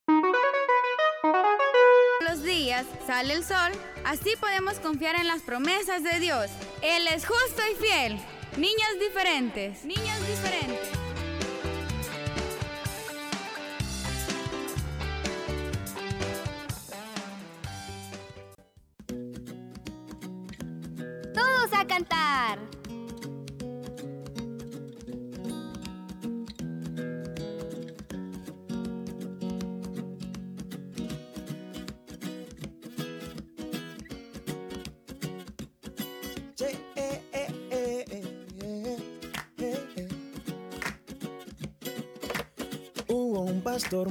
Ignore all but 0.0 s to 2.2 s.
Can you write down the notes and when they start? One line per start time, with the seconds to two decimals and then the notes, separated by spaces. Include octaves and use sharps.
0.08 D#4
0.23 F#4
0.34 B4
0.43 C#5
0.53 C#5
0.68 B4
0.84 B4
0.99 D#5
1.24 D#4
1.34 F#4
1.44 G#4
1.59 C#5
1.74 B4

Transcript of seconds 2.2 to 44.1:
los días sale el sol, así podemos confiar en las promesas de Dios. Él es justo y fiel. Niños diferentes. Niños diferentes. Todos a cantar. Pastor